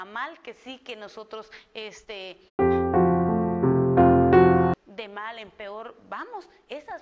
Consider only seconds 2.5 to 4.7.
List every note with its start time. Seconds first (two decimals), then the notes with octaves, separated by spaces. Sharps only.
2.59 F2 G4
2.94 F3 F#4
3.28 A3
3.63 C3
3.97 F2 F4
4.32 F3 F#4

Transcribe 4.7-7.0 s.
de mal en peor vamos, esas